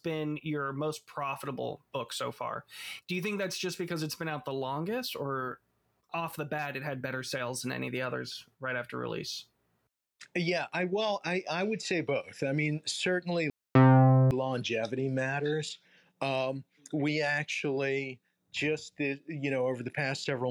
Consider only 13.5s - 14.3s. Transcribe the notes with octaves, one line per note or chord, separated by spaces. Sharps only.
C3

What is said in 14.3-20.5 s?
longevity matters. Um, we actually just did, you know over the past several